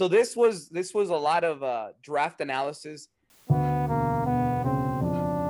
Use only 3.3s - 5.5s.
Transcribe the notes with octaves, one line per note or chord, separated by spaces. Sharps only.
D2 B3
E1 A#3
E1 B3
C#3 C4
F2 D4